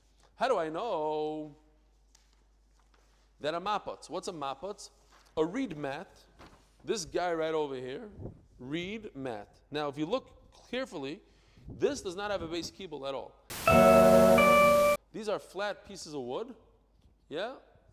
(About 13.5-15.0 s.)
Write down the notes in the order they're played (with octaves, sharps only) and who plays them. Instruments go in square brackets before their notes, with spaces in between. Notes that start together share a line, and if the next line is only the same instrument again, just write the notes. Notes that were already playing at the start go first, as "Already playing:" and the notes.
[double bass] D#2 F#3 [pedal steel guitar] E5 F#5
[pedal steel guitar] D5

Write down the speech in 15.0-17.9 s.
These are flat pieces of wood. Yeah?